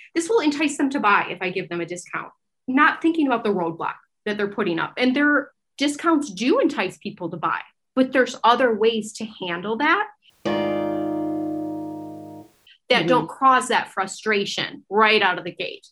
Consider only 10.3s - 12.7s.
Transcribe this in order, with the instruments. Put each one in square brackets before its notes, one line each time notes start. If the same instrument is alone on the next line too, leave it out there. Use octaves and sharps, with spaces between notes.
[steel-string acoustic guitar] G#2 D#3 F4 D5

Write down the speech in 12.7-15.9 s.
that mm-hmm. don't cause that frustration right out of the gate.